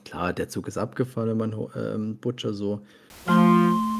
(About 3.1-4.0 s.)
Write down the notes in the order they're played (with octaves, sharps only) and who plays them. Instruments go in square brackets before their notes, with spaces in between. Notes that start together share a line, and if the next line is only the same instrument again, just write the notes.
[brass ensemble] F3 [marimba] A3 F6 [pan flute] C6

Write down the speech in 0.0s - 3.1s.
Klar, der Zug ist abgefallen, wenn man ähm, Butcher so